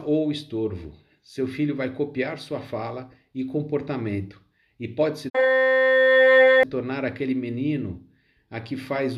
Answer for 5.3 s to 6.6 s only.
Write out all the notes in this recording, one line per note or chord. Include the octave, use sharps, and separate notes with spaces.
C4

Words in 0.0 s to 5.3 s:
ou estorvo. Seu filho vai copiar sua fala e comportamento e pode se